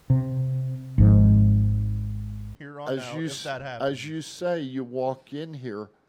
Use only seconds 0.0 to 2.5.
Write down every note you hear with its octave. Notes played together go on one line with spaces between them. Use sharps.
C3
G#1 G#2 F3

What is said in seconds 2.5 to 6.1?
here on as out you if that happens. as you say, you walk in here,